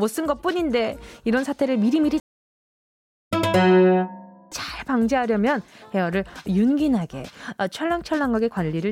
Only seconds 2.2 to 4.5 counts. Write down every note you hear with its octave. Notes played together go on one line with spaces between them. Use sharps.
E4
E4
F#3